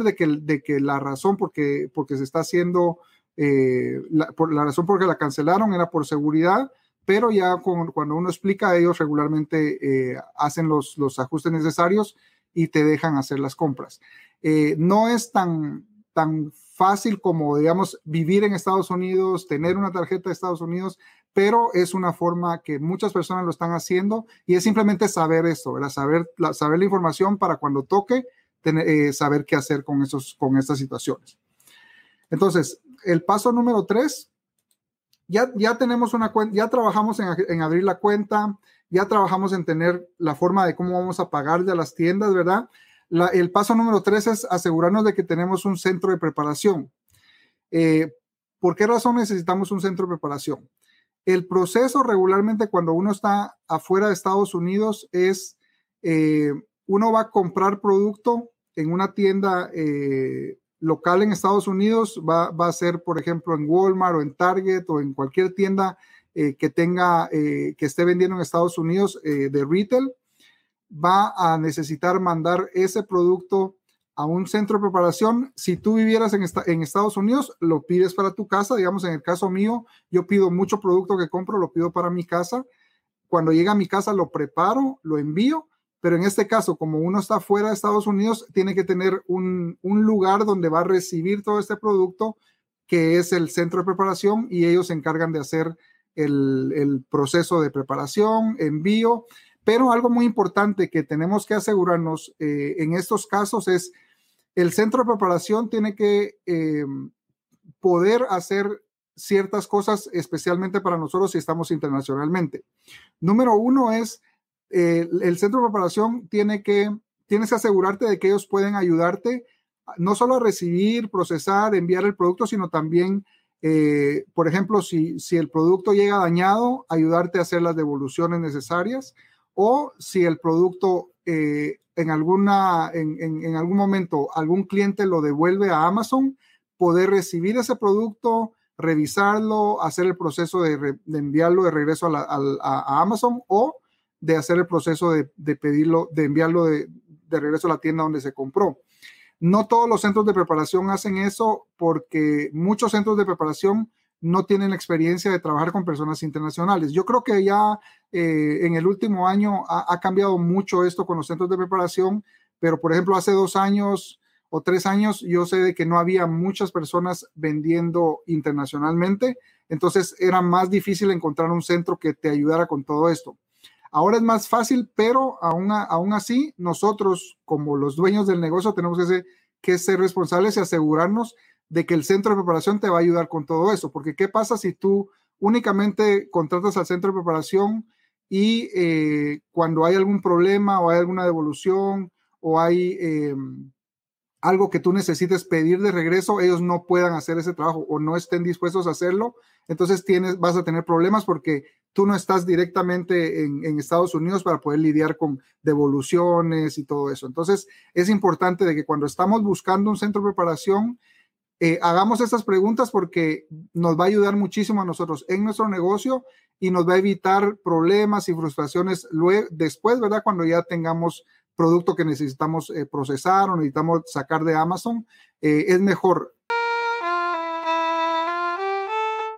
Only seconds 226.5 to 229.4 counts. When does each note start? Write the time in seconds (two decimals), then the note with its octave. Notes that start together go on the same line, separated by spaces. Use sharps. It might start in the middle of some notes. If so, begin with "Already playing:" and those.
Already playing: A#4
227.03 F4
227.34 E4
227.65 E4
228.27 F4
228.58 G4
228.89 A4